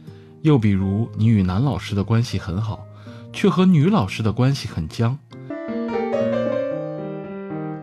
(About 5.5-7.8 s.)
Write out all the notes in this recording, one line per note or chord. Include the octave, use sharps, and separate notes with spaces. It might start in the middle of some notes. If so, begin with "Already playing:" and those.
Already playing: D4 E4
A#3
A#4
A#3 G4 A4
C#5 D#5
A#2
C5 D5
C#4
C5 D5
D#3
G3
G3
D#3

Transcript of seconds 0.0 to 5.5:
又比如你与男老师的关系很好，却和女老师的关系很僵。